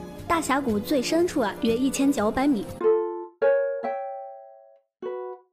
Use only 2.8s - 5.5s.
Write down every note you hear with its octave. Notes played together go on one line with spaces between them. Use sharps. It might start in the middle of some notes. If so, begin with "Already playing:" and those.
F4 A4
A#4 C#5 G#5
C#5 E5 G5
F#4 B4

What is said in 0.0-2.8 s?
大峡谷最深处啊，约一千九百米，